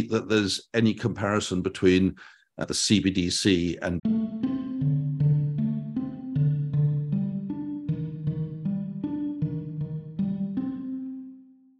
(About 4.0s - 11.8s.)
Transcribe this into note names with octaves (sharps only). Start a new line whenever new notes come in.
A3
C4
D3
D3
A3
C4
D3
D3
G3
D4
D#3
D#3
G3
D4
D#3
D#3
G3
C4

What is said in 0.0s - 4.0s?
that there's any comparison between uh, the CBDC and